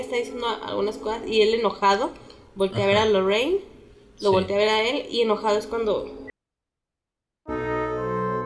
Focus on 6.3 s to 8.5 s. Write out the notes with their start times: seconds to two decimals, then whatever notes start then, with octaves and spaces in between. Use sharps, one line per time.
7.48 B1 D#4 A4
7.98 C5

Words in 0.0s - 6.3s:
está diciendo algunas cosas y él enojado voltea a ver a Lorraine, lo Sí. voltea a ver a él y enojado es cuando